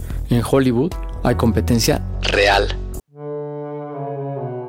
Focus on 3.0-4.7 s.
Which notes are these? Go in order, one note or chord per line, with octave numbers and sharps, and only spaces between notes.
D3
C#3
C#3
B2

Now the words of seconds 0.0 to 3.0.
En Hollywood hay competencia real.